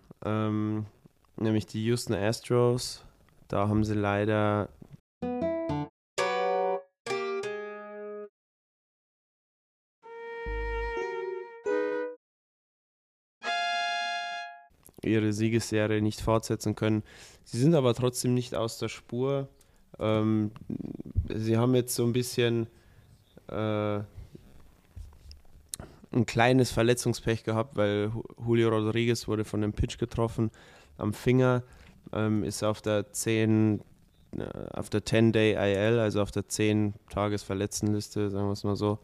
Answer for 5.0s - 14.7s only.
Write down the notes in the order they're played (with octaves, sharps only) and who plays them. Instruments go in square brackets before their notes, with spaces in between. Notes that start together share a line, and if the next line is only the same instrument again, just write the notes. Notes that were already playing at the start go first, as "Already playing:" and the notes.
[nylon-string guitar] B3
E4
D3
[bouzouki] F#3 G4 B4 F#5
A#3 G4
G#3
[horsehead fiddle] A#4
[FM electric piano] G#1
F#4 G4
[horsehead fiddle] D#4 B4 [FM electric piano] G#4
[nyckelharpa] F5 G#5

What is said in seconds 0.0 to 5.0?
ähm, nämlich die Houston Astros. Da haben sie leider